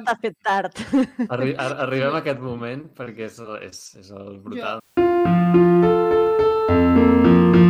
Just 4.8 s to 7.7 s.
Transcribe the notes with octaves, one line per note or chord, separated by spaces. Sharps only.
F4
F3
F4
A4
A4
A4
F2
A#3
F3
F3